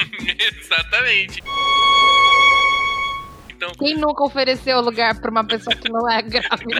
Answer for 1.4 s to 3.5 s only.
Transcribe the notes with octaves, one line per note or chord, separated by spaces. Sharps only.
C#6 C#7